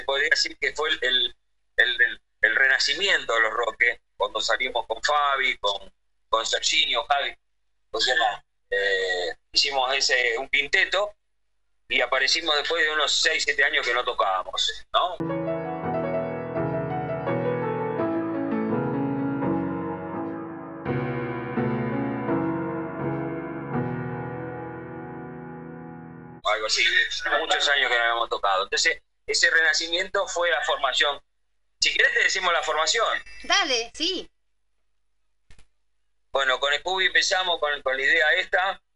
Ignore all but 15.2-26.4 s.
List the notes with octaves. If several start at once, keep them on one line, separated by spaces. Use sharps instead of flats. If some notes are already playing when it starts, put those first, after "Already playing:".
Already playing: F#1 E2 E3 B4
C#5
E5
F#5
E1 E2 B2 F#5
E5
C#5
E5
E1 E2 C#3 E5
E5
F#5
E5
E1 E2 B2 C#5
B4
A4
A4
A1 A2 E3 E4
E4
C#4
A3
E1 E2 C#3 B3
C#4
C#4
F#1 F#2 E3 C#4
A1 A2 E3
C#2 B2
C#2 B2 A3
C#4
F#1 F#2 E3 E4
C#2 C#3 E3
F#1 E2 B2